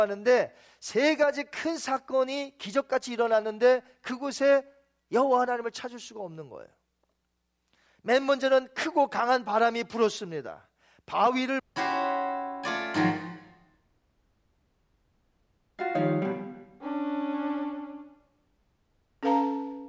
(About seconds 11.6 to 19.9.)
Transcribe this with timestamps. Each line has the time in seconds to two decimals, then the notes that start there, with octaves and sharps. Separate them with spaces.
11.76 C#4 E4 F#4 G4 C5
12.63 A3 F4 D5 G#5
12.94 G#2 D#3 F3 F#3
15.79 F4 F#4 F5
15.95 D#3 F3 G3 C#5 F5
16.22 B2 G3
16.81 C#4 D4
19.23 C#4 A4 B4 F5 A5 A#5